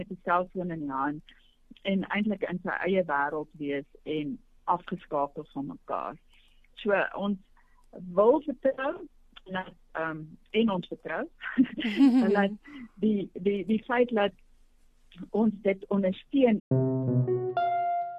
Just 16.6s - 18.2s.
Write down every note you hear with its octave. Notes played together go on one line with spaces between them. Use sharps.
C3
B2
F#4
F5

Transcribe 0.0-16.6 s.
met 'n selfoon in die hand en eintlik in sy eie wêreld wees en afgeskakel van mekaar. So ons wil vertrou dat ehm um, en ons vertrou dat die die die feit dat ons dit ondersteun